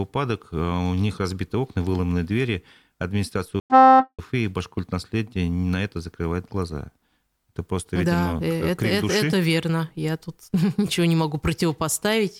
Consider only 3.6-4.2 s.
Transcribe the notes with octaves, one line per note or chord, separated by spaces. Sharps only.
C4